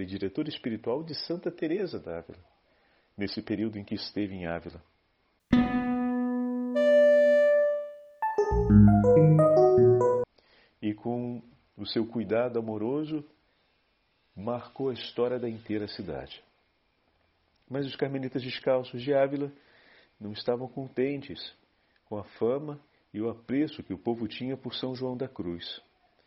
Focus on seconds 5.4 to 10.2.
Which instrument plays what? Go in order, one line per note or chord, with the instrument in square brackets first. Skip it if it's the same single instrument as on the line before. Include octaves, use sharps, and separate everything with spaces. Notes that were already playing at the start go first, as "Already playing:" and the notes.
[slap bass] B3
[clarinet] D5
[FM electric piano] A5
G#4
A#1
G#2
F5
B4
D#3
D#5
F#4
A#2
B4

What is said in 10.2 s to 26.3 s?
E com o seu cuidado amoroso marcou a história da inteira cidade. Mas os carmelitas descalços de Ávila não estavam contentes com a fama e o apreço que o povo tinha por São João da Cruz,